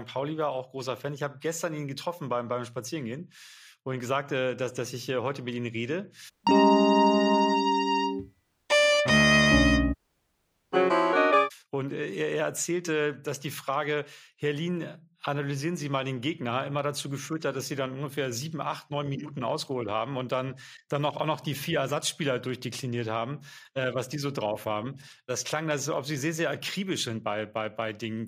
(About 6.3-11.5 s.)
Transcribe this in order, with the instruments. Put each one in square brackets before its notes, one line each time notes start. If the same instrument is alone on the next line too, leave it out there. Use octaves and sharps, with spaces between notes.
[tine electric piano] G3 C#4 G4 [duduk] G#3 [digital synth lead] A#5
[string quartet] D5
D2 D#5
[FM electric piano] B1 C#4 D4
[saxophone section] C#3 F3 F#3
F3 C4 E4 F#4 C#5
C#4 D4 F#4 A#4 D#5
C#3 G#4 D5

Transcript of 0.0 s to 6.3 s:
Pauli war, auch großer Fan. Ich habe gestern ihn getroffen beim, beim Spazierengehen und gesagt, äh, dass, dass ich heute mit ihm rede.